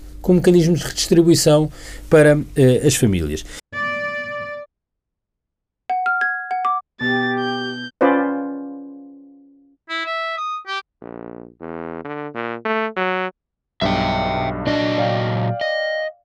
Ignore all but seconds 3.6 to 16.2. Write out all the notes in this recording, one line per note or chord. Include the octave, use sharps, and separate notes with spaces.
D5
F#5
F6
G#6
F#5
D6
B2 G4 A6
G6
C#4 F4 B4 C5 D5
E4
E5
D#6
G4
A#1
E2
D3
A#2
A3
F#3
B1 G2 E5 G5
A#2 F#3 D4 D#5
D5 F5 G5
D#5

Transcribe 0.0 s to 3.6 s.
com mecanismos de redistribuição para eh, as famílias.